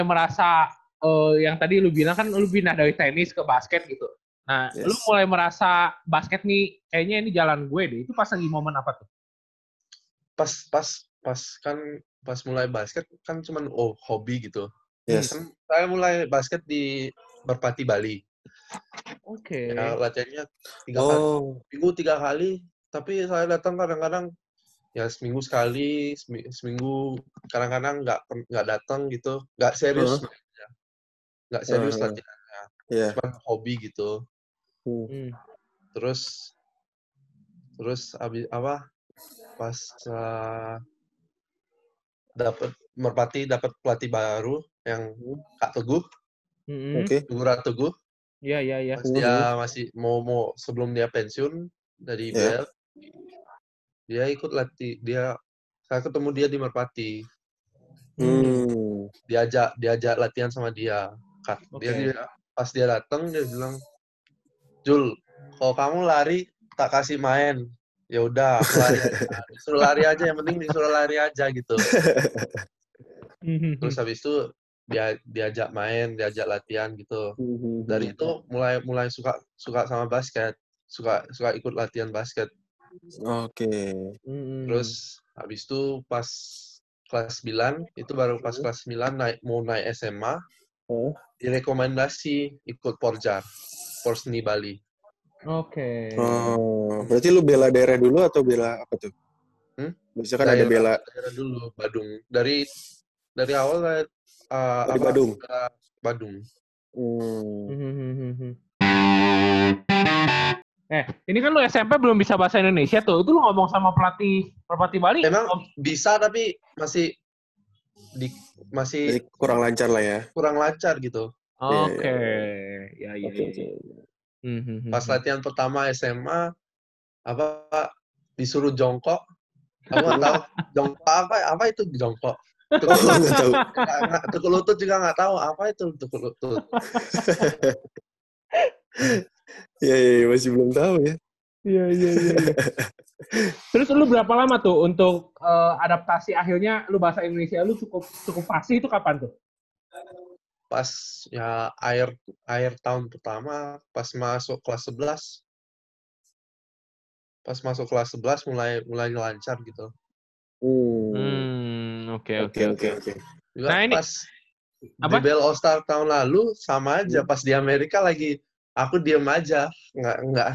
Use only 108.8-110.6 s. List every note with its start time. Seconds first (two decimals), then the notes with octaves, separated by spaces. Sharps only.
108.81 G2
109.89 G3
110.05 D#3
110.28 F#4 A5